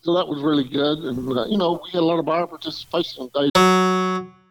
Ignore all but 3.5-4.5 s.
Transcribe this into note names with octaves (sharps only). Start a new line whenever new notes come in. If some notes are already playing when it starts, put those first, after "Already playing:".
F#3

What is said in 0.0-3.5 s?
So that was really good. And, uh, you know, we had a lot of buyer participation today.